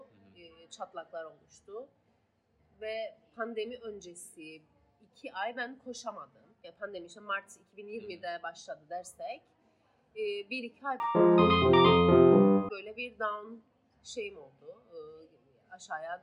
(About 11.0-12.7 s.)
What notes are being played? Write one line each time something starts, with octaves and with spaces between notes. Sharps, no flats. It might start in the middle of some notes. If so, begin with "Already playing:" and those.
Already playing: A#5 D6
F3 G#3
F2 C6 D#6
C6 D#6
C3 F3
A#5 D6
F2 C6 D#6
C3 F3
G2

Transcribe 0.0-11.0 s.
hı. Ee, çatlaklar oluştu. Ve pandemi öncesi iki ay ben koşamadım. Ya pandemi işte Mart 2020'de başladı dersek e, bir iki ay